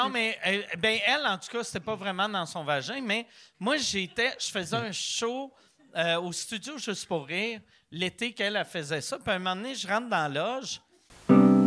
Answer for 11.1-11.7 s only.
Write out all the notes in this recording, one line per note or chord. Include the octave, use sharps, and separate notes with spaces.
C3 G3 B3 D4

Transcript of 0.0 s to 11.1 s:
Non, mais elle, ben elle, en tout cas, c'était pas vraiment dans son vagin, mais moi, j'étais, je faisais un show euh, au studio juste pour rire l'été qu'elle elle faisait ça. Puis à un moment donné, je rentre dans la loge,